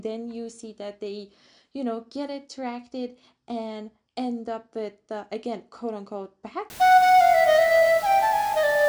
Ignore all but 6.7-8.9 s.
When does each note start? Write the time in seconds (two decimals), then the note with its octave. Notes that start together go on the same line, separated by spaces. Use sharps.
6.80 F#5
7.01 F#5
7.21 F5
7.34 E5
7.46 D#5
7.58 E5
8.02 G#5
8.06 G5
8.21 A5
8.33 G#5
8.55 D#5
8.63 D5